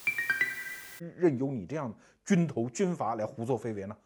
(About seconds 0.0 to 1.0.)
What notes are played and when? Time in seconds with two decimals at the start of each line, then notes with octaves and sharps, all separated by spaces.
0.07 D7
0.18 A#6
0.30 G6
0.41 B6